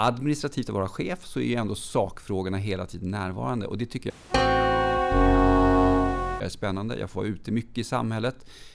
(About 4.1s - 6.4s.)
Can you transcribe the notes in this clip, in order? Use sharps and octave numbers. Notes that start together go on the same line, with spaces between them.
A1 C4 F#4
F1 F#2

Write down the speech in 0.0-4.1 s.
administrativt att vara chef så är ju ändå sakfrågorna hela tiden närvarande och det tycker